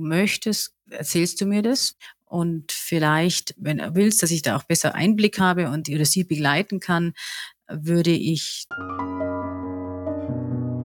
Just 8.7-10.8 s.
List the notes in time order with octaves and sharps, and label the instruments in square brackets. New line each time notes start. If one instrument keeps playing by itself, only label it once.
[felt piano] F6
F#2 D#6
D6
F#2 B5
F#2 D#5
F#2
F#2
F#2
D4 D#5
B2
B2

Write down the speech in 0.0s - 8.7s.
möchtest, erzählst du mir das. Und vielleicht, wenn du willst, dass ich da auch besser Einblick habe und oder sie begleiten kann, würde ich